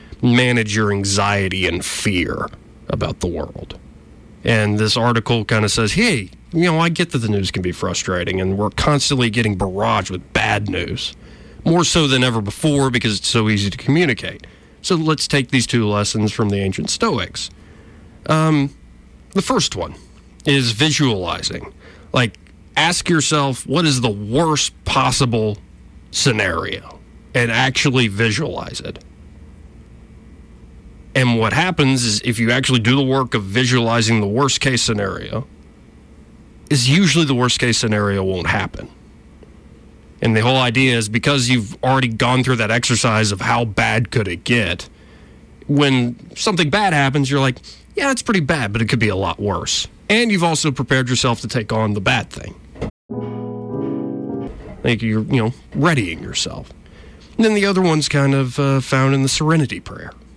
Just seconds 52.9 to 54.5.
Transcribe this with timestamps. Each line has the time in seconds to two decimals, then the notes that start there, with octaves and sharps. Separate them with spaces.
53.09 A#2 G#3 B3
53.69 C#3 G#3 B3 E4 G4
54.29 B2 A#3 C#4 G4